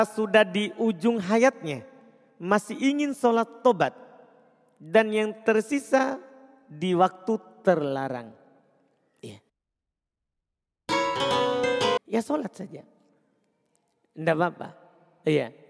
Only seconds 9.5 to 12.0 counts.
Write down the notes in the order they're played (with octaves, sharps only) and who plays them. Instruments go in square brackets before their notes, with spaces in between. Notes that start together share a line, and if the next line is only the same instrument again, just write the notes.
[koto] E4 A#4 C#5
C3 C#4
B3 C#4
C5
G#3 A#3 B4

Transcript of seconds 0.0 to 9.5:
sudah di ujung hayatnya masih ingin sholat tobat. dan yang tersisa di waktu terlarang. Ya,